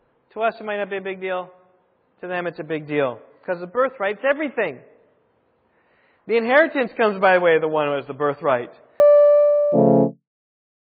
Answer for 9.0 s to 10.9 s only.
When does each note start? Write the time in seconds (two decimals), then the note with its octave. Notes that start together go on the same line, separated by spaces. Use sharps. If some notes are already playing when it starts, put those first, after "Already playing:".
Already playing: D5
9.73 C#3 F3 A3 C#4